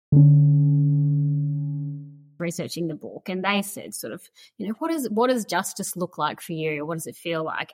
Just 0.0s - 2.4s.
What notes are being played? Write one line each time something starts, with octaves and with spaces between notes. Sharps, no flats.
D3 C#4